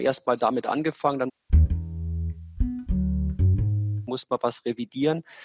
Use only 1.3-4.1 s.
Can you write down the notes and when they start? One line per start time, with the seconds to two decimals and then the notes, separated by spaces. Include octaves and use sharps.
1.53 D#2
1.70 E2
2.60 B3
2.89 D2 F#3
3.39 F#2
3.58 G#2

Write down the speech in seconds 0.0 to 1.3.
erst mal damit angefangen, dann